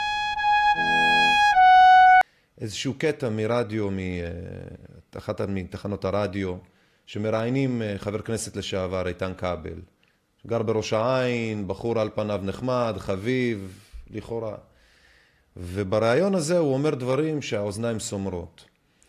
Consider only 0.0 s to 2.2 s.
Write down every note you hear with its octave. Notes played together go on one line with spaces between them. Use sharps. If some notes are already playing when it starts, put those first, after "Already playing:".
Already playing: G#5
G#5
E3 G#3 B3 G#5
F#5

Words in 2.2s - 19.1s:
איזשהו קטע מרדיו, מאחת מתחנות הרדיו, שמראיינים חבר כנסת לשעבר, איתן כבל, גר בראש העין, בחור על פניו נחמד, חביב, לכאורה. ובריאיון הזה הוא אומר דברים שהאוזניים סומרות.